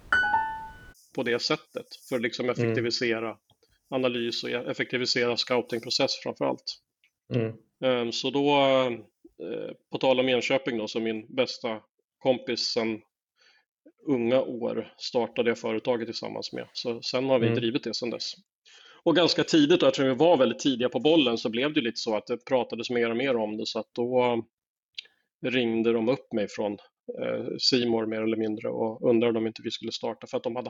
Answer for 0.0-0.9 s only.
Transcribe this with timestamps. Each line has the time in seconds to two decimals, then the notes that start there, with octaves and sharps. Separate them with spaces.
0.12 F#6
0.23 G#5
0.33 A5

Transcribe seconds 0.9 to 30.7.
på det sättet för att liksom mm. effektivisera mm. analys och effektivisera scoutingprocess framför allt. Mm. Ehm, så då, eh, på tal om Enköping då, så min bästa kompis sen unga år startade jag företaget tillsammans med. Så sen har vi mm. drivit det sedan dess. Och ganska tidigt, och tror vi var väldigt tidiga på bollen, så blev det lite så att det pratades mer och mer om det. Så att då ringde de upp mig från Simor mer eller mindre och undrade om inte vi skulle starta för att de hade